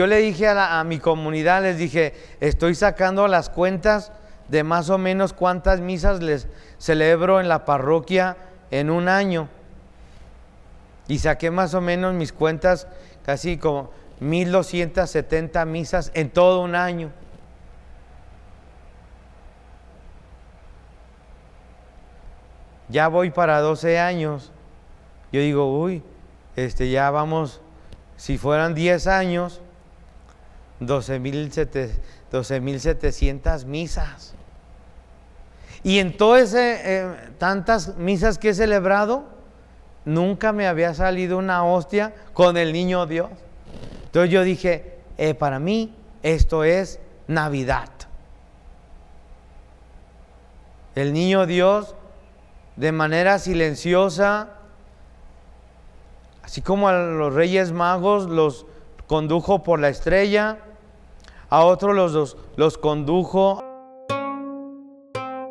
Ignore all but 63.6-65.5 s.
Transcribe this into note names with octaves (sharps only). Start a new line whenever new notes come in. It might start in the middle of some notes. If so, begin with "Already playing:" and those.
Already playing: C4
C#4
C4